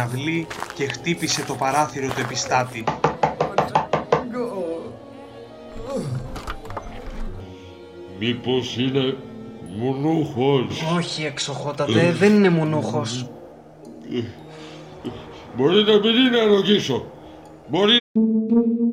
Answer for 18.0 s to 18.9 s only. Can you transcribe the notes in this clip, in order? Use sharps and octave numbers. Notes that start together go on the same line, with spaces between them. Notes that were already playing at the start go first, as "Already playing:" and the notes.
A3
A#3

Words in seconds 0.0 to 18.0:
αυλή και χτύπησε το παράθυρο του επιστάτη. Μήπως είναι μουνούχος. Όχι, εξοχότατε, δεν είναι μονούχος. Μπορεί να μην είναι αλογίσο. Μπορεί